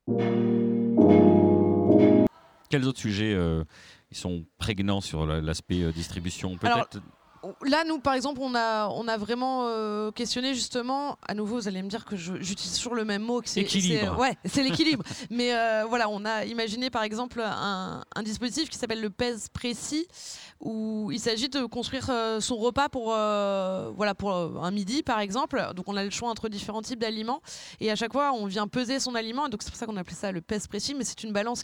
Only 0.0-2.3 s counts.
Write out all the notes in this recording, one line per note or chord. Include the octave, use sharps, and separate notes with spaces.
A#2 G3 A#3
G2 F3 G#3 D#4
A#2 G#3 C4 D#4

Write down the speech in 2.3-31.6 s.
Quels autres sujets euh, ils sont prégnants sur la- l'aspect euh, distribution Alors, Peut-être? Là, nous, par exemple, on a, on a vraiment euh, questionné justement. À nouveau, vous allez me dire que j'utilise toujours le même mot. Que c'est, Équilibre. Ouais, c'est l'équilibre. Mais euh, voilà, on a imaginé par exemple un, un dispositif qui s'appelle le pèse précis, où il s'agit de construire euh, son repas pour, voilà, pour un midi, par exemple. Donc, on a le choix entre différents types d'aliments. Et à chaque fois, on vient peser son aliment. Donc, c'est pour ça qu'on appelait ça le pèse précis. Mais c'est une balance